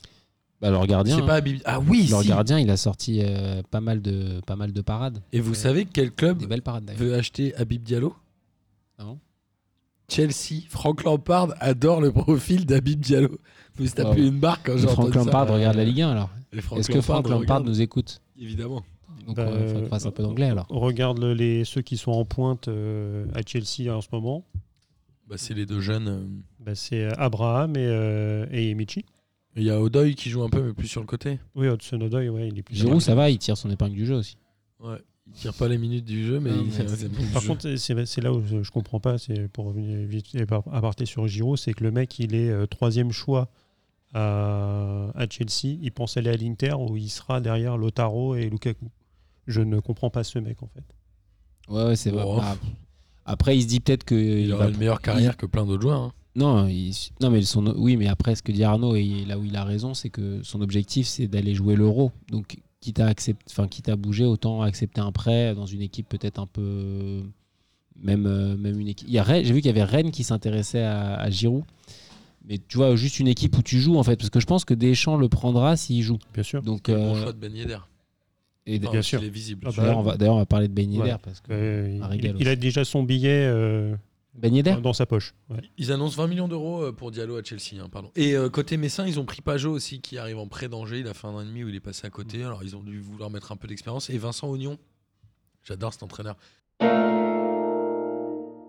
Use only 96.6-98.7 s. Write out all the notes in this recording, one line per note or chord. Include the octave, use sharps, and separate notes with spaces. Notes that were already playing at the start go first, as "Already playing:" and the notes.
A#2 A3 D#4 A#4 F5